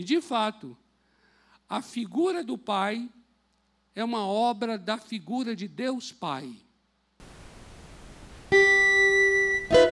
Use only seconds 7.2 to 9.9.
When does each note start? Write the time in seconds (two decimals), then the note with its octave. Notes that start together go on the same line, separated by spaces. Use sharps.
8.52 G4 B6
9.71 D#4 F4 B4 E5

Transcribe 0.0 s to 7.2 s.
de fato, a figura do Pai é uma obra da figura de Deus Pai.